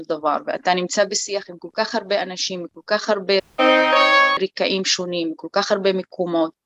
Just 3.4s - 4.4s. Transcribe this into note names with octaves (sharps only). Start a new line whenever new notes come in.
C4 D#4
C#5